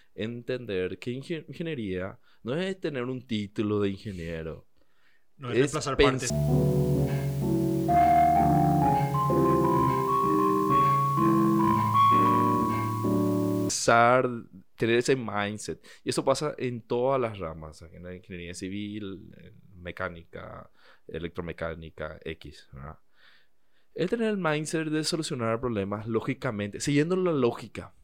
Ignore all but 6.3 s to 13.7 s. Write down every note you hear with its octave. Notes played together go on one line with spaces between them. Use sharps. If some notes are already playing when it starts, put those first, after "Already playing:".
Already playing: D2 E5
C#3 F#3 B3
C#3
F#3 A3 C#4 E4
D#2 F5
F#5
F5
D3 F3 A3 G5
C#3 G#5
C6
E3 G3 C4 F4
C6
B5
C3 C6
C#6
D#3 G3
C6
C#3 C#6
E3 G#3 C6
B5
A2 C6
C#6
F#3 A#3 D4
B5
A2
F#3 A3 D4